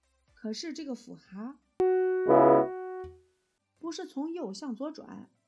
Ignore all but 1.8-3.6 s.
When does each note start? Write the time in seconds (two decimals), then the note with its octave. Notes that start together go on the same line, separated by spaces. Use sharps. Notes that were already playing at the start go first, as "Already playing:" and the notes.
Already playing: F#4
2.27 C#2 C#3 G#3 B3 E4